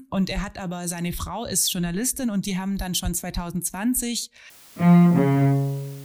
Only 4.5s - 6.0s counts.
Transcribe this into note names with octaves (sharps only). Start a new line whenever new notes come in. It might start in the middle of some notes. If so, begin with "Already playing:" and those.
F3
C#3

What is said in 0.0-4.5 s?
Und er hat aber, seine Frau ist Journalistin und die haben dann schon 2020